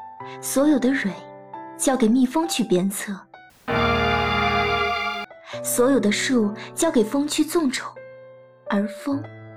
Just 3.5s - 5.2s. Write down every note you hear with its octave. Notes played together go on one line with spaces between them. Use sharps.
A#1 D#2 G#3 G#4 F5 D6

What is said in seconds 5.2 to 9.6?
所有的树，交给风去纵宠；而风，